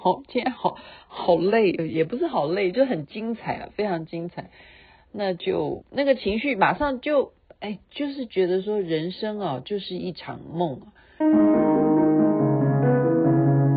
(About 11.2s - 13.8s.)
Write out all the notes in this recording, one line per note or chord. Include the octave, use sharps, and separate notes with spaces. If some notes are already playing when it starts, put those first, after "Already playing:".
Already playing: D#4
G#3
D#3
D#3
D#4
G#3
C#3
C#3
B3
E3
C#3
C#3